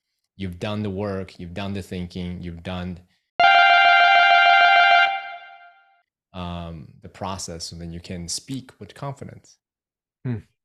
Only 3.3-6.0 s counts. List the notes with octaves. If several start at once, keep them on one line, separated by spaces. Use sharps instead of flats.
F5 G5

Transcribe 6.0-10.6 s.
um, the process, so then you can speak with confidence. Hmm.